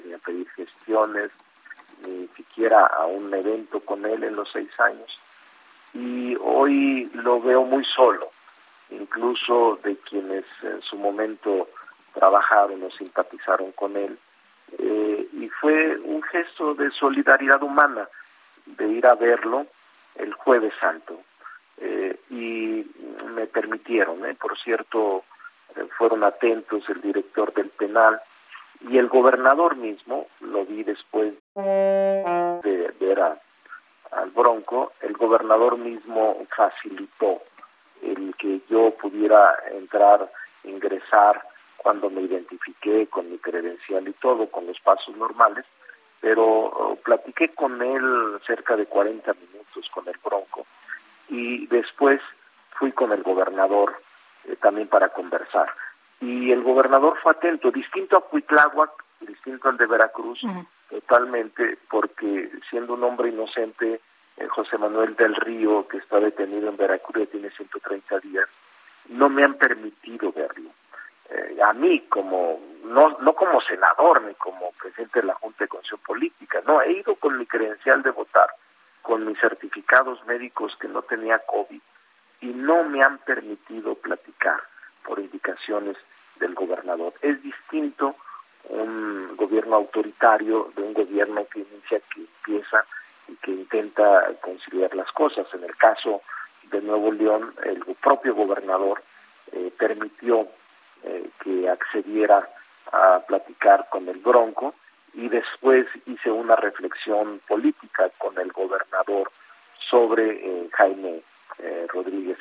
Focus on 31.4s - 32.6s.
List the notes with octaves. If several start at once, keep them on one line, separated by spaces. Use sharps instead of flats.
G3
F3